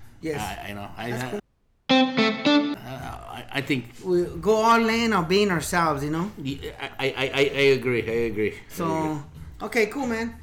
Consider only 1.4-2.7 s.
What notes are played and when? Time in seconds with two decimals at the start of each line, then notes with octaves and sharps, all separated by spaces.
1.91 C4
2.18 A3
2.46 D4